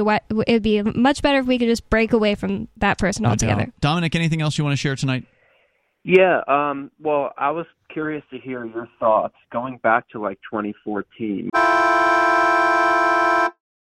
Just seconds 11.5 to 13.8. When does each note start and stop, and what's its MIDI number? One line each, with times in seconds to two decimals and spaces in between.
11.54 13.46 64
11.54 13.46 65
11.54 13.46 69
11.54 13.46 79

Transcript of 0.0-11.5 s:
Why, it would be much better if we could just break away from that person No altogether. doubt. Dominic, anything else you want to share tonight? Yeah, um, well, I was curious to hear your thoughts going back to like 2014